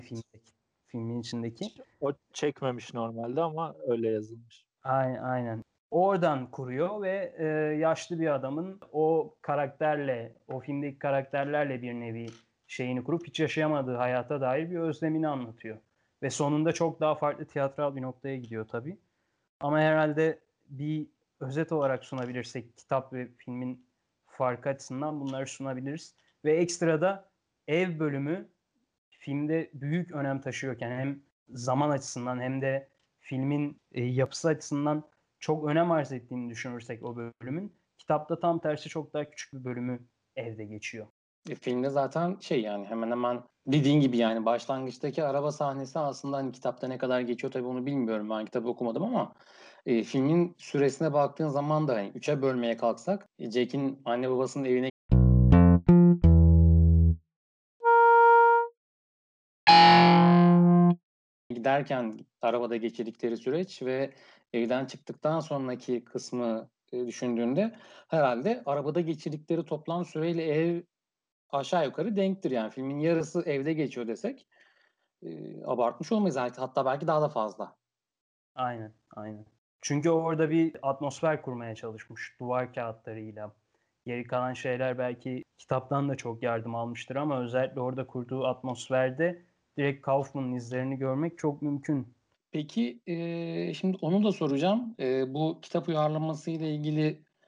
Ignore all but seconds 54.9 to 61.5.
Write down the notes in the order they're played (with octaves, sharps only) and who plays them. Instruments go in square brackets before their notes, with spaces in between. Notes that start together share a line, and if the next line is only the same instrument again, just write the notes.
[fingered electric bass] B1
F2
F3
E2
[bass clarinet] A#4
[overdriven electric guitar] F3 G#5